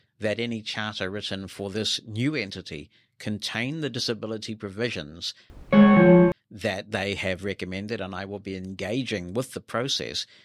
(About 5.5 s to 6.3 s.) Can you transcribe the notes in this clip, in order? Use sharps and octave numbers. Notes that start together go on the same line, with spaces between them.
G#3 C#5
F3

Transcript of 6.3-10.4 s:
that they have recommended and I will be engaging with the process